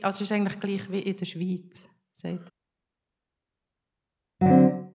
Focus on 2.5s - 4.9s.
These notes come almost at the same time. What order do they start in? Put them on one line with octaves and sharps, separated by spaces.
F#3 D3 C4